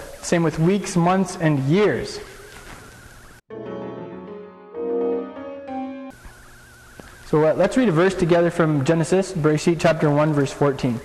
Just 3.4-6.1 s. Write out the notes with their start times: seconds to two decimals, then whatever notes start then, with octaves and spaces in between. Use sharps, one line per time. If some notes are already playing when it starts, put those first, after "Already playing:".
3.50 B2 G#3 A3 C#4 E4
3.66 F#3
3.82 F#3
3.97 F3
4.12 F#3
4.27 G#3
4.74 G3 C4 D#4 F4 A#4
4.90 D4
5.01 D#4
5.12 D4
5.36 C#4
5.67 C4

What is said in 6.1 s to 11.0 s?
So uh, let's read a verse together from Genesis, Bereshit chapter 1, verse 14.